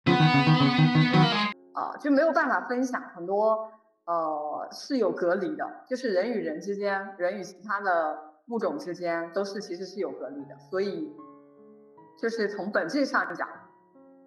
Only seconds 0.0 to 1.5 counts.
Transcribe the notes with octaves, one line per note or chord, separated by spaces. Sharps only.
C#3 F3 B3
D#3
C#3
D#3
C#3
D#3
D#3
D#3 F#3 B3
A#3
G#3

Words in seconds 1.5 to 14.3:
啊就没有办法分享很多呃是有隔离的，就是人与人之间，人与其他的物种之间都是其实是有隔离的，所以就是从本质上讲，